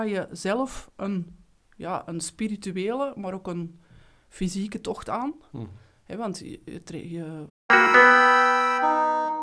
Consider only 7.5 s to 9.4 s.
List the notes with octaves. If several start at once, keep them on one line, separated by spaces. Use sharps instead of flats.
A#3 F#4 G5 B5 E6
B3
D#4